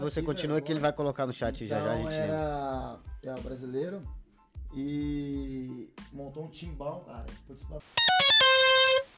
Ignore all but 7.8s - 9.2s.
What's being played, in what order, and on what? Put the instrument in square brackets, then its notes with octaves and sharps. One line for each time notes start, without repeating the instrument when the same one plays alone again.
[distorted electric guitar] A#5
F#5
C#5
A5
C5